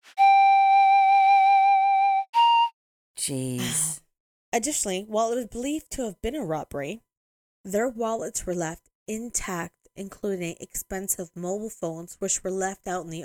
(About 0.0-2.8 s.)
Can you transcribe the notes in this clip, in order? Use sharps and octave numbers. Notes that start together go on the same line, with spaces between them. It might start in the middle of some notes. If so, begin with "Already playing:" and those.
G5
A#5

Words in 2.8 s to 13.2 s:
Jeez. Additionally, while it was believed to have been a robbery, their wallets were left intact including expensive mobile phones, which were left out in the